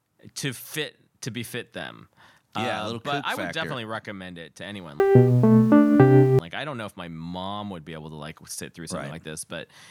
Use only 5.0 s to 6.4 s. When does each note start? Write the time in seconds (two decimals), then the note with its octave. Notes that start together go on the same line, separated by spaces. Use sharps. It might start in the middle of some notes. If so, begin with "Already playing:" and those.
Already playing: G4
5.15 B2
5.43 A3
5.72 D4
6.00 C3 G4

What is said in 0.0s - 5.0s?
to fit to befit them. Yeah, a Uh, little but I would factor. definitely recommend it to anyone.